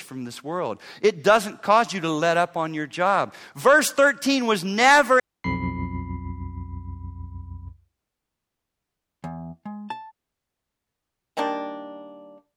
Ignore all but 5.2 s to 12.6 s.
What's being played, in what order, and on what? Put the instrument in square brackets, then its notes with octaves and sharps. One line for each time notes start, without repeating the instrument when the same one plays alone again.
[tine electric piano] B1 F2 B5 C7
[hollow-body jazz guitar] E2
G#3
A5
[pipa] D#3 G3 A#3 D4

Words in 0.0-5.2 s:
from this world, it doesn't cause you to let up on your job. Verse 13 was never